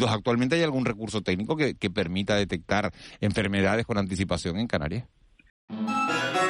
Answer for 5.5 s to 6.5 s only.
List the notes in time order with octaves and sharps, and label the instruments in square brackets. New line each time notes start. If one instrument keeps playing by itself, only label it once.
[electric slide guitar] A2 G#3 A3
[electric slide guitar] C4 G#5 [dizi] E6
[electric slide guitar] B2 D#4 [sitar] E3 B3 E4 [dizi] F6
[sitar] C3 [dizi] F#6
[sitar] F#3 F#4 [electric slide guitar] C#5 [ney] F#5 [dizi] E6